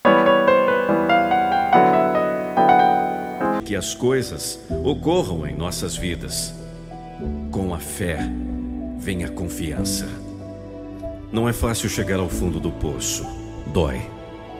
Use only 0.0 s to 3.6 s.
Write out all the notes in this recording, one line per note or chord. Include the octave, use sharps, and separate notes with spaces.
E3 G3 B3 C#5
C#5
C5
B4
E3 G3 B3
F5
F#5
G5
D3 F#3 B3 E4 F#5
E5
D#5
D3 F#3 B3 E4 G5
F#5
G5
E3 G#3 C4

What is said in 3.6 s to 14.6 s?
que as coisas ocorram em nossas vidas. Com a fé, vem a confiança. Não é fácil chegar ao fundo do poço. Dói.